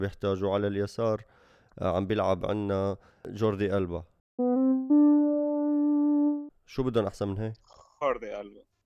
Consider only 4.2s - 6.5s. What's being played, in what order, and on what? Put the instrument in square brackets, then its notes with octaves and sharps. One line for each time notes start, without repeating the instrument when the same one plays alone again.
[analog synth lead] B3
C4
D4